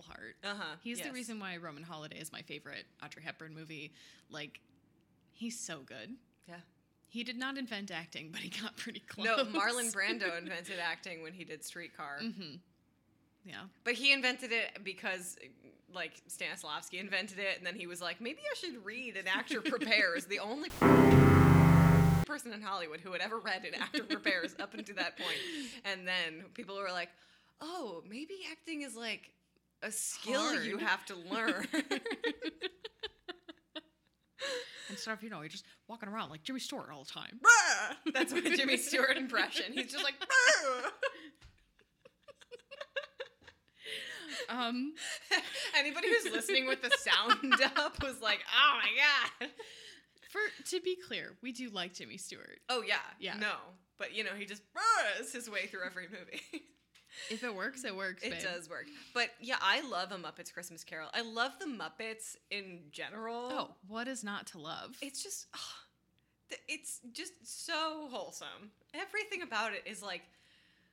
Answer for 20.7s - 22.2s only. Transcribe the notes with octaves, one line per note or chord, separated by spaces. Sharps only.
E2 G2 C3
F#1 E3